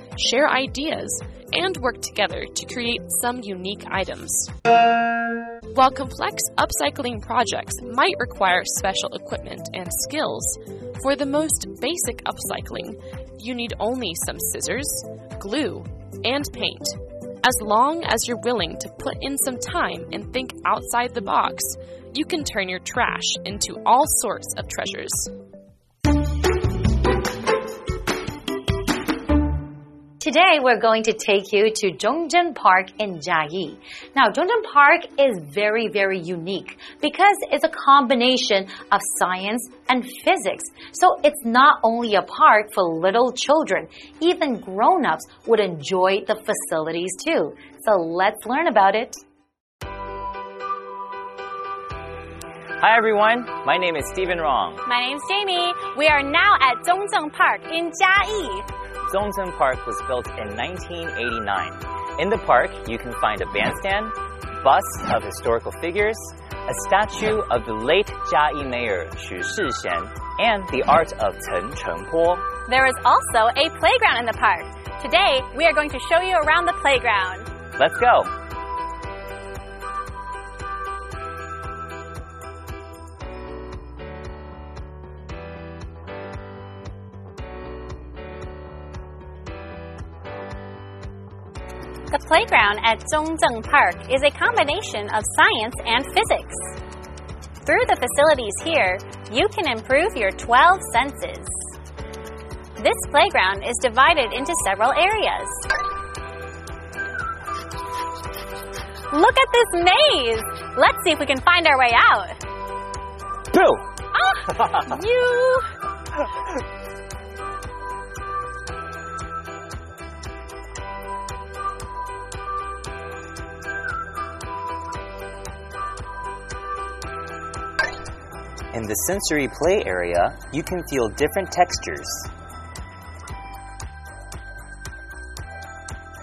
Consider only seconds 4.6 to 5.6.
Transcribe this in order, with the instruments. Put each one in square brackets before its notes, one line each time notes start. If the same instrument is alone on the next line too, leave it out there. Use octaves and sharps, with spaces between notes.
[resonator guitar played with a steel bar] A#3